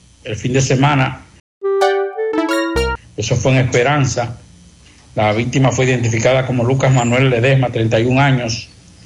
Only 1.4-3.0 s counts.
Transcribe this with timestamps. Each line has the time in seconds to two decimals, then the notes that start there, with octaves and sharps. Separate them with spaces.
1.64 G4
1.81 D5 F#5 G5
2.17 A4
2.33 D#4 E4 A4
2.49 E4 C#5 F6 A#6
2.75 C2 A#4 F6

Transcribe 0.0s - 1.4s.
el fin de semana,